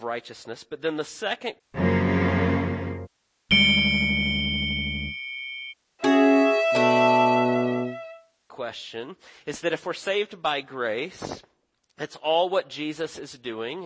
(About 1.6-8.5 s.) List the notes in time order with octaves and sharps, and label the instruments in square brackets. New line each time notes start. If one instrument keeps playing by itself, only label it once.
[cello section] F#2 C#3 F3 A#3 C4
[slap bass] D2 G3 G#3 [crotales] C#7 D7 G7
[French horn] C#4 [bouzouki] F#4 G#4 [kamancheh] E5
[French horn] B2 [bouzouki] A3 D4